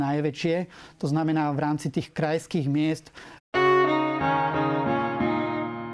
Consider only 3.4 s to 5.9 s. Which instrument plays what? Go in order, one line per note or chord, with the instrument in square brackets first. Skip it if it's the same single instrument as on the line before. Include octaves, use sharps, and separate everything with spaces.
[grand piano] C#3 [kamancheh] F#4
[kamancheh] D#4
[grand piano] D#3 [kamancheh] C#4
[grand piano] C#3 [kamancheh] D#4
[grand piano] A#2 [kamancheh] C#4
[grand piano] A#2 [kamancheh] D#4